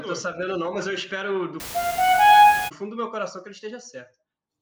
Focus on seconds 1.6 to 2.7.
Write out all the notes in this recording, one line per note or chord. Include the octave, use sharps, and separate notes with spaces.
F5
F#5
G#5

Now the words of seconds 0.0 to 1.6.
não tô sabendo, não, mas eu espero do